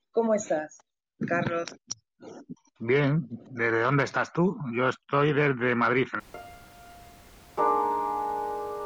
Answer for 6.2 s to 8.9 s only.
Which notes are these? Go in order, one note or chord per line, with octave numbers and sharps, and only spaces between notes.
F5
G#3 A#3 D4 D#4